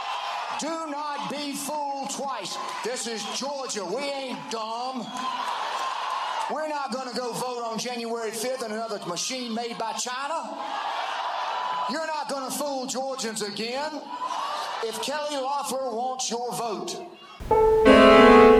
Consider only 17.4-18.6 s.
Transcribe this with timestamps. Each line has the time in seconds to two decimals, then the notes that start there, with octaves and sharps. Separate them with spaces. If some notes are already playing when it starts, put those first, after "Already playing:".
17.51 A4
17.86 G#3 A3 C4 C5 D5
18.18 B3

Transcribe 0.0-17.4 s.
Do not be fooled twice. This is Georgia. We ain't dumb. We're not going to go vote on January 5th in another machine made by China. You're not going to fool Georgians again. If Kelly Loeffler wants your vote,